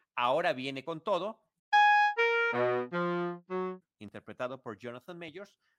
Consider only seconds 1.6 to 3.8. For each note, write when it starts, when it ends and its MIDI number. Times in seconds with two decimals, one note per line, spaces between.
1.73 2.08 80
2.17 2.52 70
2.53 2.81 47
2.92 3.31 53
3.50 3.71 54